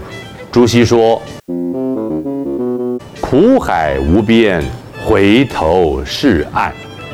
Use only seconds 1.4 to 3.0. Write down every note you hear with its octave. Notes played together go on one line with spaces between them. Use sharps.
F2
C3
A2
D#2
C#3
C#2
B2
B2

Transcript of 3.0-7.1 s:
：“苦海无边，回头是岸。